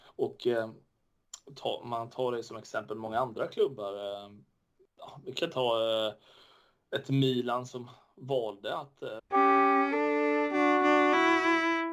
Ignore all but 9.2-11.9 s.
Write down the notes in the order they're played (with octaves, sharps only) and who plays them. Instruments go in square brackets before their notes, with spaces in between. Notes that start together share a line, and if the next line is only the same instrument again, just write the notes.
[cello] C#4 [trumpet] G4
[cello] D4 [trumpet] A4
[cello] D4 [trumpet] F#4
[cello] D4
E4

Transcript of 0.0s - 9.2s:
och ta, man tar det som exempel många andra klubbar. Eh, ja, vi kan ta ett Milan som valde att